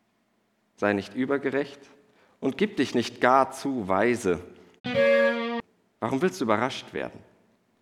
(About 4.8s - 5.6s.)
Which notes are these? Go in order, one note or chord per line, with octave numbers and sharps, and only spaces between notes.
B3
A#3 C#5